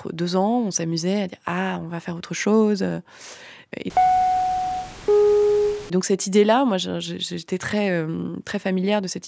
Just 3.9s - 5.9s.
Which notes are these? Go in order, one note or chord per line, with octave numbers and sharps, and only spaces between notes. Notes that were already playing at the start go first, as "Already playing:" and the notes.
F#5
G#4